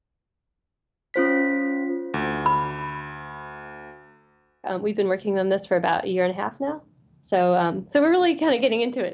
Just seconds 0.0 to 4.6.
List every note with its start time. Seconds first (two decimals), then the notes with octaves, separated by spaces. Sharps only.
1.14 C#4 F4 C5 B6
2.14 D2
2.46 B5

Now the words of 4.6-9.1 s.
Um, we've been working on this for about a year and a half now. So, um, so we're really kind of getting into it.